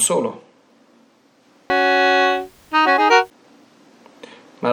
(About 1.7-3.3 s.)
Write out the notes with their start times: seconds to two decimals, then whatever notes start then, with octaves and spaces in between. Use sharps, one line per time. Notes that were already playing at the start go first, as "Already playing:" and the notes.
Already playing: C#4 F#4
2.73 D#4
2.85 C#4 F#4
2.98 D#4 G#4
3.10 F#4 A#4